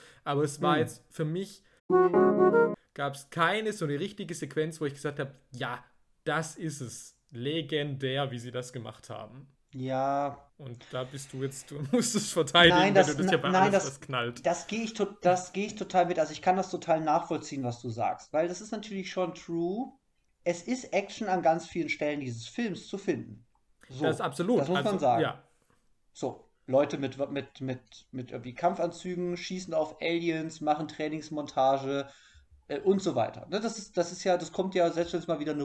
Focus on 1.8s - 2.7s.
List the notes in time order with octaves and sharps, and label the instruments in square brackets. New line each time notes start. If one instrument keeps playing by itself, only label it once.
[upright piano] F3 [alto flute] F#4
[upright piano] G#3 C#4 [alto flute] F#4
[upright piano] F3 [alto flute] F#4
[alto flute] A#4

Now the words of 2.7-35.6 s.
gab es keine so eine richtige Sequenz, wo ich gesagt habe, ja, das ist es. Legendär, wie sie das gemacht haben. Ja. Und da bist du jetzt, du musst es verteidigen, nein, das, wenn du das ja bei nein, alles das, knallt. Das gehe ich, geh ich total mit. Also ich kann das total nachvollziehen, was du sagst. Weil das ist natürlich schon true. Es ist Action an ganz vielen Stellen dieses Films zu finden. So, das ist absolut. Das muss also, man sagen. Ja. So, Leute mit, mit, mit, mit irgendwie Kampfanzügen schießen auf Aliens, machen Trainingsmontage äh, und so weiter. Ne, das, ist, das ist ja, das kommt ja, selbst wenn es mal wieder eine